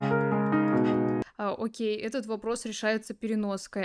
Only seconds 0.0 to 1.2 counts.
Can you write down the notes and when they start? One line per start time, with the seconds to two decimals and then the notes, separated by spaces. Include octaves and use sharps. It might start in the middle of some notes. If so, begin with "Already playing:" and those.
Already playing: C#3 G#3
0.10 A#4
0.32 G#3
0.52 D#4
0.73 B2
0.93 B2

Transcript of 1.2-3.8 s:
А, окей, этот вопрос решается переноской.